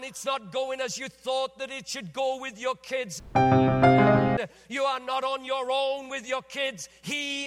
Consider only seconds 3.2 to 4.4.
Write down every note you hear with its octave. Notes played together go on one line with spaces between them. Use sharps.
C3 G5
C3
C3
C3 F5
G#3
D#5
C3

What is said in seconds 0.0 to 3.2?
it's not going as you thought that it should go with your kids,